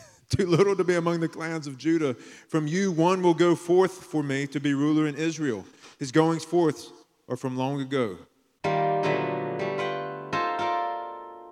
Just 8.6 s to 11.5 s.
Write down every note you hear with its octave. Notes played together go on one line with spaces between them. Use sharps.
D#3 G3 A#3 F4
A#2 D3 F3 F#3 A3 B3
G3 A3
F4 B4 F#5 G5
D#4 F4 A4 C5 G#5 A#5
F4 A4 A#4 D5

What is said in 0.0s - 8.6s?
too little to be among the clans of Judah. From you one will go forth for me to be ruler in Israel. His goings forth are from long ago,